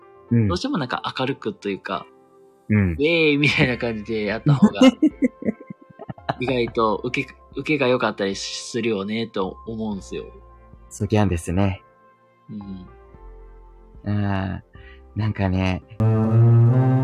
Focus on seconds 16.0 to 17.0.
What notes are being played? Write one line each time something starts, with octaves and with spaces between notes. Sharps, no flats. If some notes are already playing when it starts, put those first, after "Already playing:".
Already playing: A2
A#2
C3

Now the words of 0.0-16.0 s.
うんどう。してもなんか明るくというか、うんウ。ェーイみたいな感じでやった方が、意外と受け、受けが良かったりするよね、と思うんですよ。そぎゃんですね。うん。うん。なんかね、